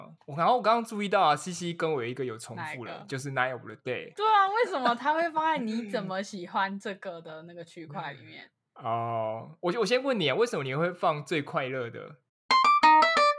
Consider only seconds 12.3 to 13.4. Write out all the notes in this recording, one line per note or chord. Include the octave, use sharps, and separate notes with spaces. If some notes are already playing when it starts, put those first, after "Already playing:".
C6
D6
D#4
E5
D5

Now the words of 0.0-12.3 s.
我然后我刚刚注意到啊，C C 跟我有一个有重复了，就是 Night of the Day。对啊，为什么他会放在你怎么喜欢这个的那个区块里面？哦，我我先问你啊，为什么你会放最快乐的？